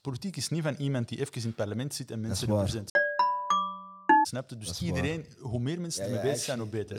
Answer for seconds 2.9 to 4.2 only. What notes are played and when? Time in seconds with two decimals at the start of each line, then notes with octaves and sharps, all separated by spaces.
2.95 D5
3.19 B5
3.50 D6
4.09 D#4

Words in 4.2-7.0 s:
Snap je? Dus iedereen, hoe meer mensen Ja, ermee ja, bezig zijn, hoe beter.